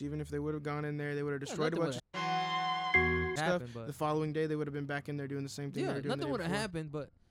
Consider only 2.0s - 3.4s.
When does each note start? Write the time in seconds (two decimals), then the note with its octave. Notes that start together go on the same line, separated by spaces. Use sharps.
2.14 E3 F#3 C6
2.94 E2 F#4 G#6 C7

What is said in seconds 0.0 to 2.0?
Even if they would have gone in there, they would have destroyed a bunch of